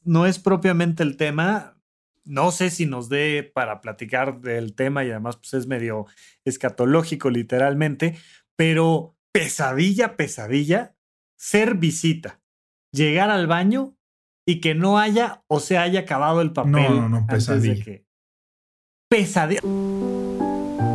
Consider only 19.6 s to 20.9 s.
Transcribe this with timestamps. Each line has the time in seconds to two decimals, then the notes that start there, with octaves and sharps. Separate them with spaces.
19.63 G3
20.01 B3
20.40 D4 G#5
20.78 A#2 G5